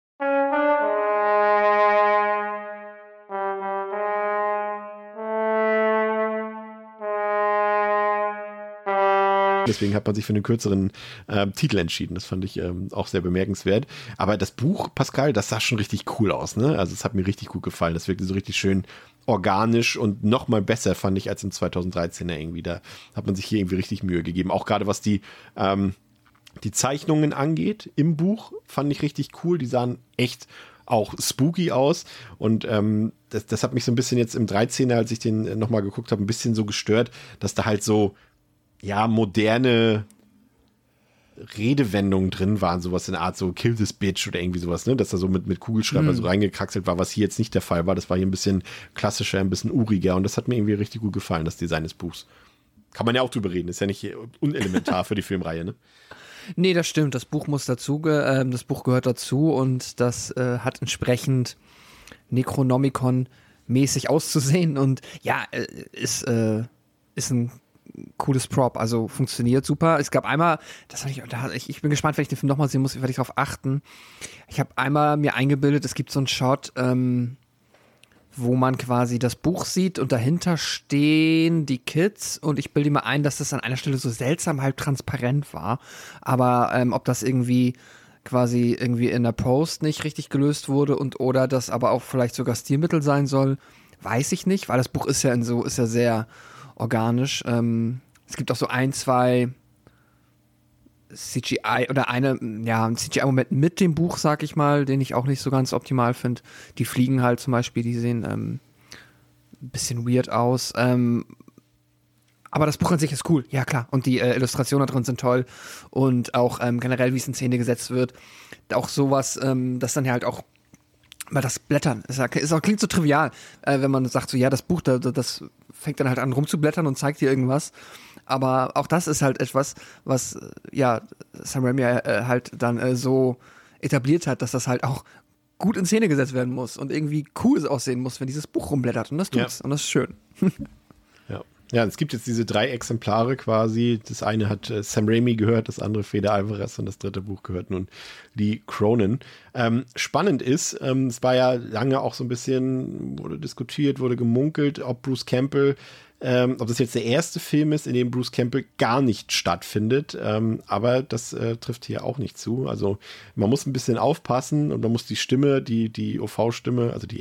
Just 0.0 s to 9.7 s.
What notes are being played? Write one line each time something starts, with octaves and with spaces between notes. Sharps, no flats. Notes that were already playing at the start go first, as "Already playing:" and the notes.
C#4
D4
G#3
G3
G3
G#3
A3
G#3
G3